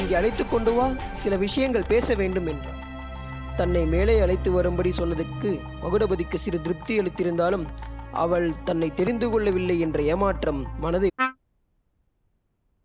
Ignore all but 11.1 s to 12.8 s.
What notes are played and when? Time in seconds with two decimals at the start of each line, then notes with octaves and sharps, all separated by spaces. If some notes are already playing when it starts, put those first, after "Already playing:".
11.19 C4